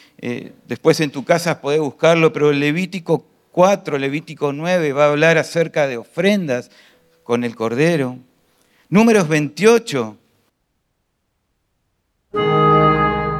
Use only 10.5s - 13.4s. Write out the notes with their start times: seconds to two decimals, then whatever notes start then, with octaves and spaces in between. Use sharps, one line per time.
12.34 C2 D#3 G#3 G#4